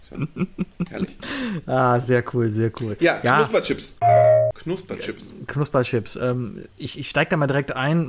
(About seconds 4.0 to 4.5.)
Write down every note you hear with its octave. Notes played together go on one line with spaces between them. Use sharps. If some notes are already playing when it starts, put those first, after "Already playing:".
A#2 F5
D#5
C#5
D#5